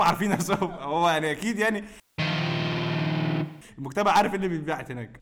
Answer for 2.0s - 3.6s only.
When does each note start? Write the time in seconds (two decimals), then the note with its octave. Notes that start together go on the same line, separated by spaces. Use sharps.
2.19 D#3 F3